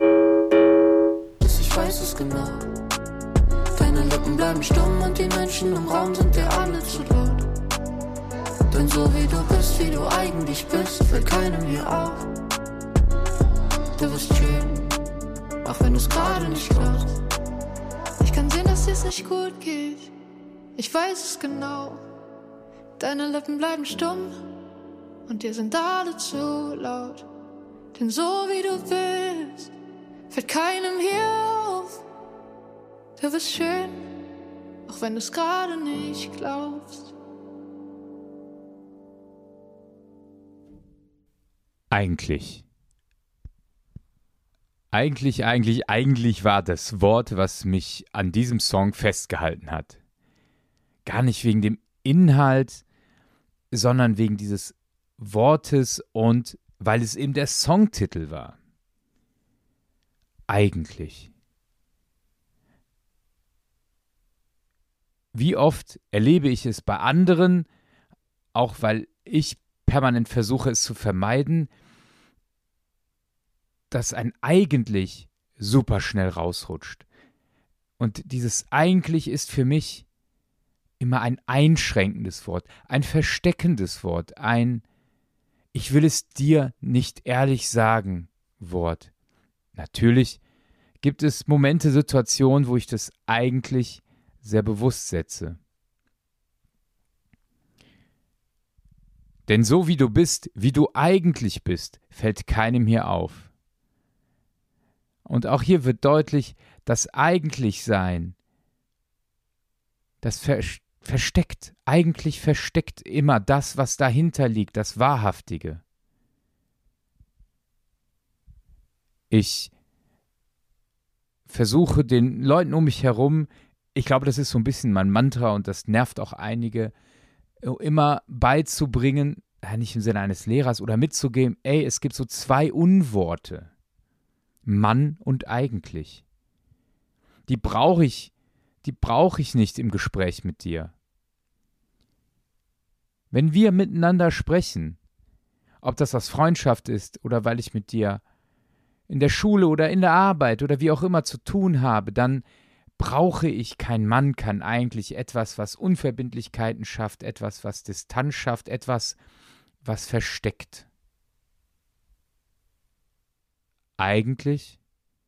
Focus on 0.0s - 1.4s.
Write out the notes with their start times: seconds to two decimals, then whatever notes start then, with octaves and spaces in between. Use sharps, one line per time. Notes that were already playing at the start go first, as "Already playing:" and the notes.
Already playing: E4 G#4 C#5
0.51 E4 G#4 C#5